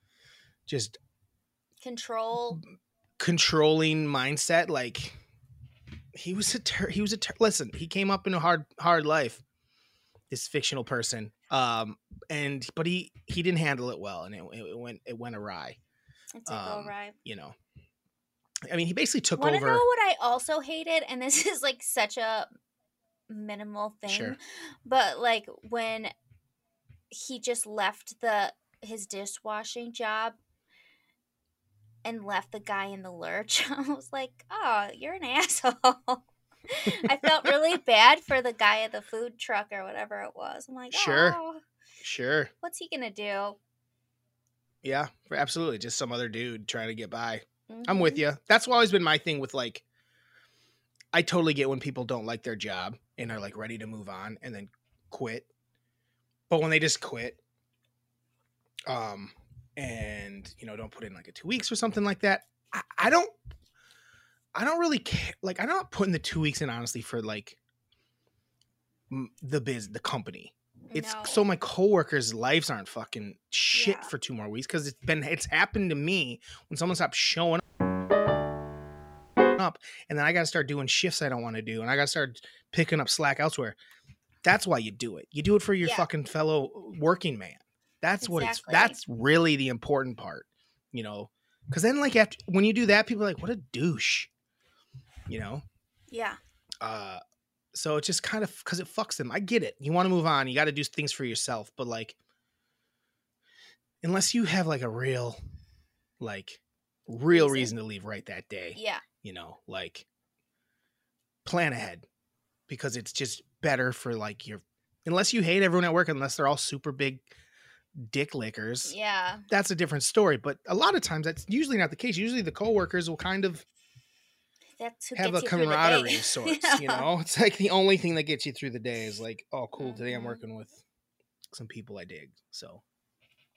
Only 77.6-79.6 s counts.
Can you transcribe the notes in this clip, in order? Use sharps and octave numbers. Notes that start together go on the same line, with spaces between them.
F#2
G#3 D5 D#5
D2 D5
B3 F#4 G#4 C5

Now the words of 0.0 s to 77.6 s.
just Control. controlling mindset like he was a ter- he was a ter- listen he came up in a hard hard life this fictional person um and but he he didn't handle it well and it, it went it went awry It did go um, right. you know i mean he basically took Want to over know what I also hated? And this is like such a minimal thing, Sure. but like when he just left the his dishwashing job and left the guy in the lurch. I was like, "Oh, you're an asshole." I felt really bad for the guy at the food truck or whatever it was. I'm like, Sure. "Oh, sure what's he gonna do?" Yeah, absolutely. Just some other dude trying to get by. I'm with Mhm. you. That's always been my thing with like, I totally get when people don't like their job and are like ready to move on and then quit. But when they just quit, um, and you know, don't put in like a two weeks or something like that, I, I don't, I don't really care. Like, I'm not putting the two weeks in honestly for like m- the biz, the company. It's No. so my coworkers' lives aren't fucking shit Yeah. for two more weeks because it's been it's happened to me when someone stops showing